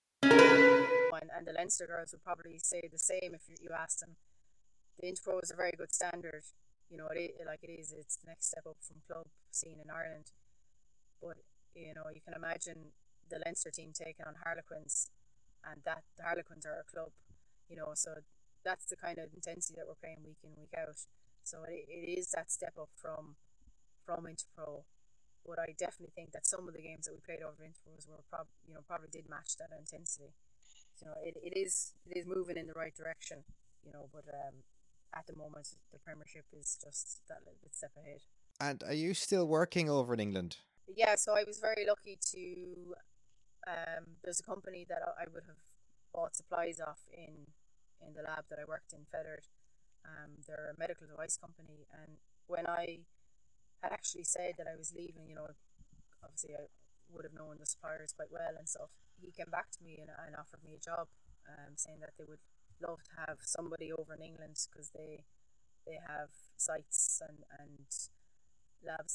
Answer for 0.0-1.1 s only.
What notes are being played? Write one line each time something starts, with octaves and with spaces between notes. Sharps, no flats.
C#4
A#4
B4